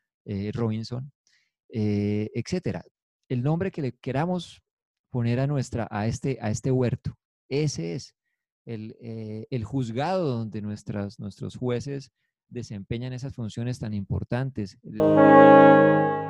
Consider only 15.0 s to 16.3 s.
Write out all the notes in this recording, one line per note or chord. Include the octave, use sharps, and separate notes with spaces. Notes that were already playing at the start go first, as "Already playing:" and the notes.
Already playing: G#2 D#3
C#4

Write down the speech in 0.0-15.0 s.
eh, Robinson, eh, etcétera. El nombre que le queramos poner a, nuestra, a, este, a este huerto, ese es el, eh, el juzgado donde nuestras, nuestros jueces desempeñan esas funciones tan importantes.